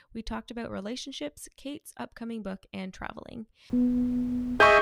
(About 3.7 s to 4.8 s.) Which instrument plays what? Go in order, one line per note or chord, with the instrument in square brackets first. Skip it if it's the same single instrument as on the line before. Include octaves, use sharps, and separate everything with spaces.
[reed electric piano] B3
[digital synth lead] G#4 [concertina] D#5 E5 G#5 [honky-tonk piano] C#6 G6